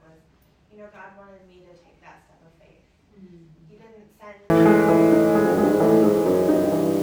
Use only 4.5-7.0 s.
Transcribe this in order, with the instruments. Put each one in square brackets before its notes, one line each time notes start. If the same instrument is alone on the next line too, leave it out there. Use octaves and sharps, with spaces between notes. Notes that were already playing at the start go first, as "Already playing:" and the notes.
Already playing: [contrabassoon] A2 [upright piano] E3
[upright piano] G#3
E3
D#4
G#3
[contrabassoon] F2
[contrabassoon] F#2 [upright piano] G#3
[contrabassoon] G2
G#2
[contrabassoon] A2 [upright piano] E3
[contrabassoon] G#2 [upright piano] G#3
[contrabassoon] F#2 [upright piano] D#4
[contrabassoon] G2 [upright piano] D#4
[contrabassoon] F#2
G2
[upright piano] E3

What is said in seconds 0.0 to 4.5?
was, you know, God wanted me to take that step of faith. Mm-hmm. He didn't send